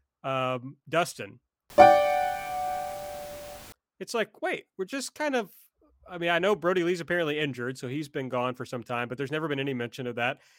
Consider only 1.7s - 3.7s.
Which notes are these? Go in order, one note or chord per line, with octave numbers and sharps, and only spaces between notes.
D5 F#5 G5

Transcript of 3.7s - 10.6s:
it's like, wait, we're just kind of. I mean, I know Brodie Lee's apparently injured, so he's been gone for some time, but there's never been any mention of that.